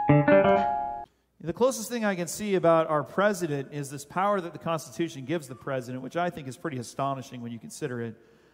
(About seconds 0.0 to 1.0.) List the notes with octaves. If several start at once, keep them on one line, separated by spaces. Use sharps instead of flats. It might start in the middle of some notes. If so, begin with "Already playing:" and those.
Already playing: G#5
D3
G3 D4
G3 F5
G#5